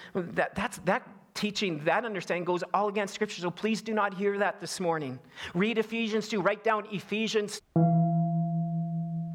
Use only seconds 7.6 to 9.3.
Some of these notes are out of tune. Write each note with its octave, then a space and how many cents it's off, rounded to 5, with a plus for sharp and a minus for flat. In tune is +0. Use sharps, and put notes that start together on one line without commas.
E3 +0 F5 -20